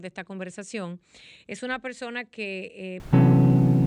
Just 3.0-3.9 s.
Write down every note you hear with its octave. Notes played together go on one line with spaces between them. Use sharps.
C3 E3 F#3 B3 C#4 A4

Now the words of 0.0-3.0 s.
de esta conversación. Es una persona que, eh,